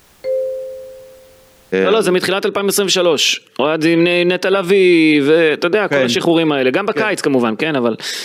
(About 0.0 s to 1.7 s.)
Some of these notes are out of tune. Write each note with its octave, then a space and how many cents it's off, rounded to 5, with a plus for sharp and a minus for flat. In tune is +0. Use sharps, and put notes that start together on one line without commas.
A4 -30 C5 +0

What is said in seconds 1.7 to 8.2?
לא, לא, זה מתחילת 2023. אוהד עם נטע לביא, ואתה יודע, כל כן. השחרורים האלה, גם בקיץ כמובן, כן, אבל